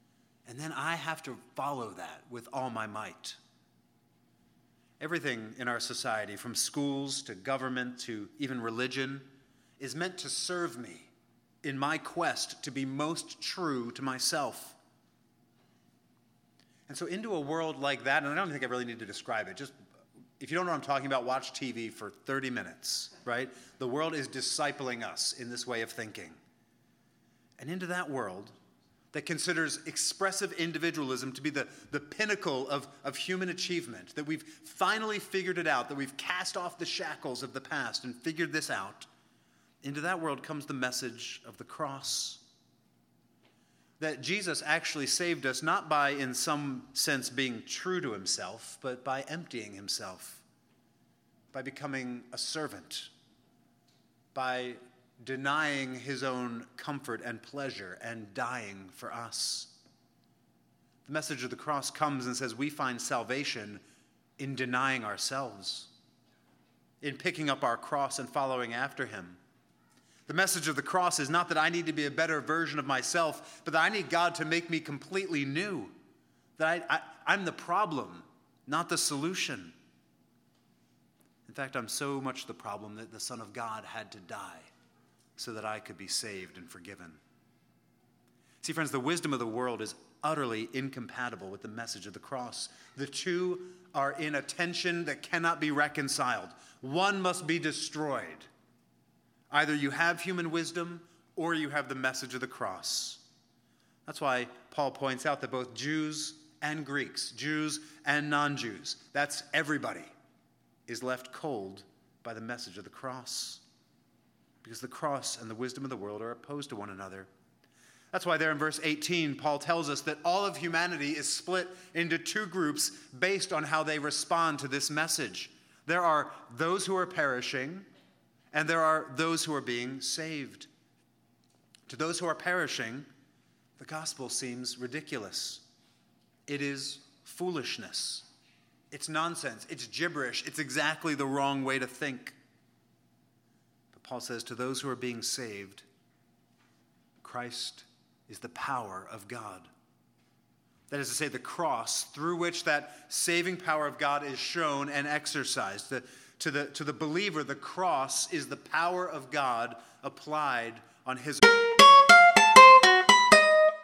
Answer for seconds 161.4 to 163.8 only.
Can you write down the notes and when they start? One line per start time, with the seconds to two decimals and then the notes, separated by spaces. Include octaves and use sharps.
161.43 A#4
161.79 C#5
162.09 F5
162.36 A5
162.56 C5
162.83 F#4
163.09 B5
163.32 D#5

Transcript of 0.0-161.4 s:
And then I have to follow that with all my might. Everything in our society, from schools to government to even religion, is meant to serve me in my quest to be most true to myself. And so, into a world like that, and I don't think I really need to describe it, just if you don't know what I'm talking about, watch TV for 30 minutes, right? The world is discipling us in this way of thinking. And into that world that considers expressive individualism to be the, the pinnacle of, of human achievement, that we've finally figured it out, that we've cast off the shackles of the past and figured this out, into that world comes the message of the cross. That Jesus actually saved us not by, in some sense, being true to himself, but by emptying himself by becoming a servant, by denying his own comfort and pleasure and dying for us. The message of the cross comes and says we find salvation in denying ourselves, in picking up our cross and following after him. The message of the cross is not that I need to be a better version of myself, but that I need God to make me completely new. That I, I, I'm the problem, not the solution. In fact, I'm so much the problem that the Son of God had to die so that I could be saved and forgiven. See, friends, the wisdom of the world is utterly incompatible with the message of the cross. The two are in a tension that cannot be reconciled. One must be destroyed. Either you have human wisdom or you have the message of the cross. That's why Paul points out that both Jews and Greeks, Jews and non Jews, that's everybody, is left cold by the message of the cross. Because the cross and the wisdom of the world are opposed to one another. That's why, there in verse 18, Paul tells us that all of humanity is split into two groups based on how they respond to this message. There are those who are perishing, and there are those who are being saved. To those who are perishing, the gospel seems ridiculous. It is foolishness. It's nonsense. It's gibberish. It's exactly the wrong way to think. Paul says to those who are being saved, Christ is the power of God. That is to say, the cross through which that saving power of God is shown and exercised. The, to, the, to the believer, the cross is the power of God applied on his